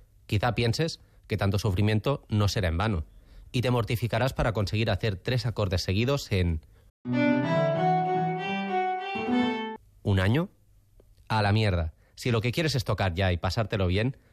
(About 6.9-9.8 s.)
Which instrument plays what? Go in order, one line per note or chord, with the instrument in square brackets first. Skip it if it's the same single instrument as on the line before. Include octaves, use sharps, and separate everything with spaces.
[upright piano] B2
[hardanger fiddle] D4
[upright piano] B2
C3
[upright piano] E3 [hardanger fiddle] E4
[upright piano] D3
[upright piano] E3 [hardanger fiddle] F#4
[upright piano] F#3
[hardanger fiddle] F#4
[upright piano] E3
F#3
[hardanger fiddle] G4
[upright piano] G3
[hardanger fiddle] F#4
G4
[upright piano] A3
[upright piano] B3 [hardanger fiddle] A4
[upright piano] A3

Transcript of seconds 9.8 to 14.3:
un año. A la mierda. Si lo que quieres es tocar ya y pasártelo bien,